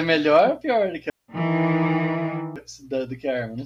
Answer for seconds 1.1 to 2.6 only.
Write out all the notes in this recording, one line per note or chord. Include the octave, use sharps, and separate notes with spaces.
D#3 E3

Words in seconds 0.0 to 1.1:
melhor ou pior do que,